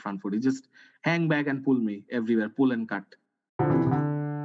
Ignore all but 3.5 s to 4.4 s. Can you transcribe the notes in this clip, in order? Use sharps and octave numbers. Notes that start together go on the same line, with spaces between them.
D3 F3
C3 E3
C3
E3
D3